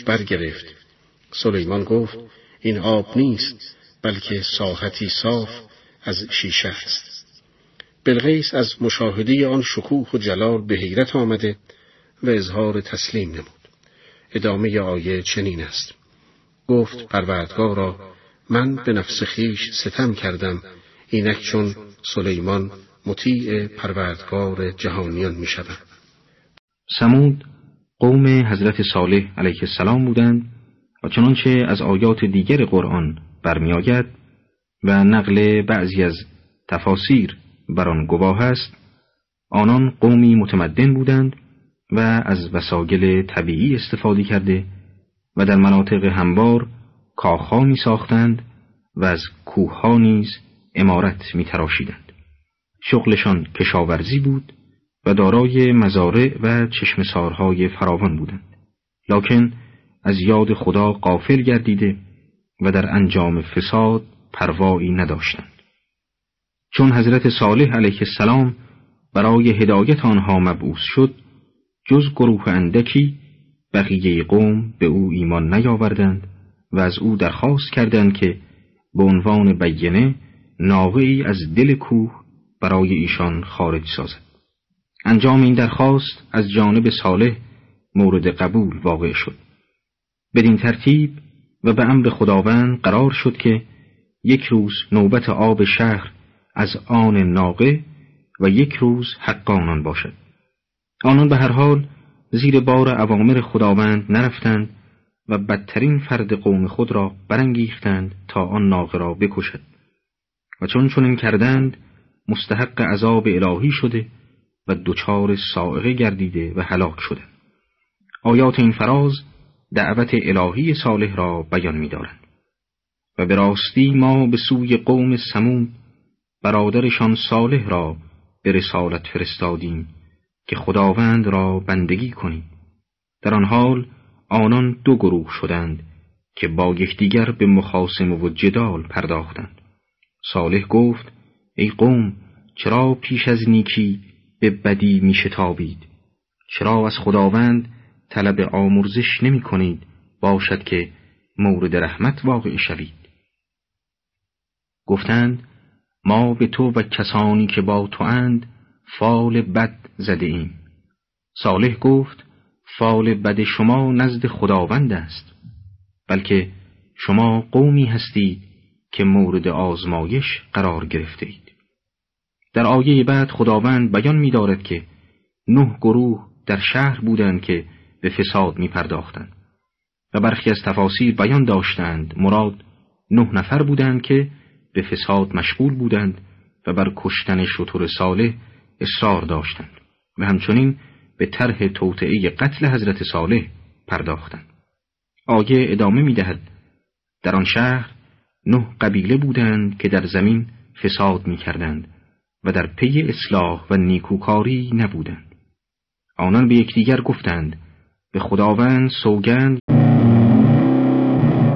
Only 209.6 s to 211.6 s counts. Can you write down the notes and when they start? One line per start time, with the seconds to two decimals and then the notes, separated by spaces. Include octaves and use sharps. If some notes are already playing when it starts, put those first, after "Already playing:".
209.69 A#2 D3
209.99 G2 A#2
210.29 A2 C3
210.44 A#2 D3
210.58 C3 E3
211.19 A#2 D3
211.28 C3 E3
211.38 A#2 D3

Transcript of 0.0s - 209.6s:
برگرفت. سلیمان گفت این آب نیست. بلکه ساحتی صاف از شیشه است. بلغیس از مشاهده آن شکوه و جلال به حیرت آمده و اظهار تسلیم نمود. ادامه آیه چنین است. گفت پروردگارا من به نفس خیش ستم کردم اینک چون سلیمان مطیع پروردگار جهانیان می شود. سمود قوم حضرت صالح علیه السلام بودند و چنانچه از آیات دیگر قرآن برمیآید و نقل بعضی از تفاسیر بر آن گواه است آنان قومی متمدن بودند و از وسایل طبیعی استفاده کرده و در مناطق هموار کاخها می ساختند و از کوهها نیز امارت می تراشیدند. شغلشان کشاورزی بود و دارای مزارع و چشمسارهای فراوان بودند. لکن از یاد خدا قافل گردیده و در انجام فساد پروایی نداشتند. چون حضرت صالح علیه السلام برای هدایت آنها مبعوث شد جز گروه اندکی بقیه قوم به او ایمان نیاوردند و از او درخواست کردند که به عنوان بیینه ناوهی از دل کوه برای ایشان خارج سازد انجام این درخواست از جانب صالح مورد قبول واقع شد بدین ترتیب و به امر خداوند قرار شد که یک روز نوبت آب شهر از آن ناقه و یک روز حق آنان باشد. آنان به هر حال زیر بار اوامر خداوند نرفتند و بدترین فرد قوم خود را برانگیختند تا آن ناقه را بکشد. و چون چنین کردند مستحق عذاب الهی شده و دچار سائقه گردیده و هلاک شده. آیات این فراز دعوت الهی صالح را بیان می‌دارند. و به راستی ما به سوی قوم سمون برادرشان صالح را به رسالت فرستادیم که خداوند را بندگی کنید در آن حال آنان دو گروه شدند که با یکدیگر به مخاسم و جدال پرداختند. صالح گفت ای قوم چرا پیش از نیکی به بدی می شتابید؟ چرا از خداوند طلب آمرزش نمی کنید. باشد که مورد رحمت واقع شوید. گفتند ما به تو و کسانی که با تو اند فال بد زده ایم. صالح گفت فال بد شما نزد خداوند است. بلکه شما قومی هستید که مورد آزمایش قرار گرفته اید. در آیه بعد خداوند بیان می دارد که نه گروه در شهر بودند که به فساد می پرداختند و برخی از تفاسیر بیان داشتند مراد نه نفر بودند که به فساد مشغول بودند و بر کشتن شطور صالح اصرار داشتند و همچنین به طرح توطعه قتل حضرت صالح پرداختند. آیه ادامه می دهد در آن شهر نه قبیله بودند که در زمین فساد می کردند و در پی اصلاح و نیکوکاری نبودند. آنان به یکدیگر گفتند به خداوند سوگند